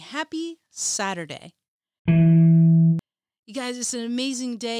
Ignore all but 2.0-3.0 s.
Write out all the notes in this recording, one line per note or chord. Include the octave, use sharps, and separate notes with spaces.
E3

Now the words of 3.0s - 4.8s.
You guys, it's an amazing day.